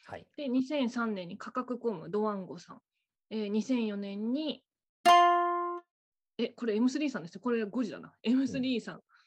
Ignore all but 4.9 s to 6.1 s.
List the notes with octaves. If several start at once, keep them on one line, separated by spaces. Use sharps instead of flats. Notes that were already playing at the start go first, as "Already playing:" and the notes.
F4 C6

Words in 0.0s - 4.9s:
はい。で、2003年にカカクコム、ドワンゴさん、えー2004年に、